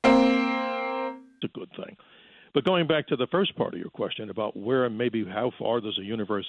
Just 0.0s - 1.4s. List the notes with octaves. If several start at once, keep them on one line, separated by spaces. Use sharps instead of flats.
A#3 C4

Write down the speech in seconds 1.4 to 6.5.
a good thing. But going back to the first part of your question about where and maybe how far does a universe